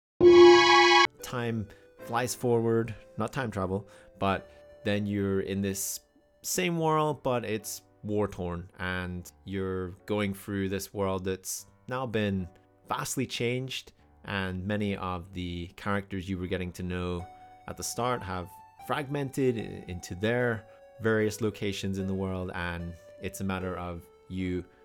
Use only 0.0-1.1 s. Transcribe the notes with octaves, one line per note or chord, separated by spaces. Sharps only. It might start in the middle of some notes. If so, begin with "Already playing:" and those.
F4 G#5 B5 C#6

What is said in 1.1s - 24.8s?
time flies forward, not time travel, but then you're in this same world, but it's war torn, and you're going through this world that's now been vastly changed, and many of the characters you were getting to know at the start have fragmented into their various locations in the world, and it's a matter of you